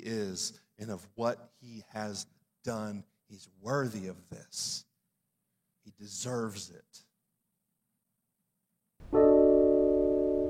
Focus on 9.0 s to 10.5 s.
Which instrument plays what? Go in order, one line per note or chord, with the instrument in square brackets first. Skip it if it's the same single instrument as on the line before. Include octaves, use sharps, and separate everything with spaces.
[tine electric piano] D4 F#4 A4 D5 D#5